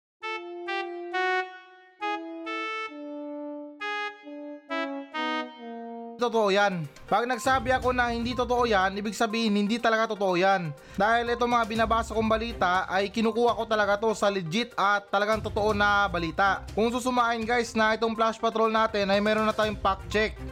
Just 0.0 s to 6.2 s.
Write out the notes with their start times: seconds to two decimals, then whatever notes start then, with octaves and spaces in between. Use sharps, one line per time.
0.23 F4 A4
0.67 G4
1.13 F#4
2.01 E4 G#4
2.46 A4
2.91 D4
3.81 G#4
4.25 D4
4.69 C#4 E4
5.14 B3 D#4
5.59 A#3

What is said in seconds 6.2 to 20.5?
totoo yan. Pag nagsabi ako na hindi totoo yan, ibig sabihin hindi talaga totoo yan. Dahil ito mga binabasa kong balita ay kinukuha ko talaga to sa legit at talagang totoo na balita. Kung susumain guys na itong flash patrol natin ay meron na tayong fact check.